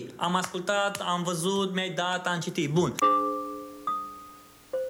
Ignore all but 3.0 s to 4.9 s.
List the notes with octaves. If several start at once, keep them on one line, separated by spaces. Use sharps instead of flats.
D4 G#4 C5 D6
D#6
C5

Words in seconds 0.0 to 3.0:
am ascultat, am văzut, mi-ai dat, am citit, bun.